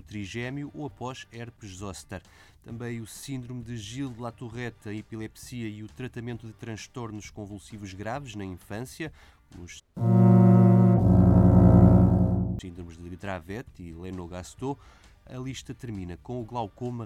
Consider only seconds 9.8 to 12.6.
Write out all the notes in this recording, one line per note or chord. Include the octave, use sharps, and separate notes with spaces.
A#2 F#3
A#1 F#2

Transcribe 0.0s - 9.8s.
trigêmeo ou após herpes zoster. Também o síndrome de Gilles de la Tourette, a epilepsia e o tratamento de transtornos convulsivos graves na infância, os